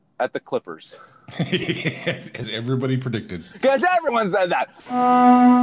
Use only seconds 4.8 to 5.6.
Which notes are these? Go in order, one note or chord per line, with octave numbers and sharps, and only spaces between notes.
B3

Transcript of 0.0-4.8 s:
at the Clippers. As everybody predicted. Because everyone said that.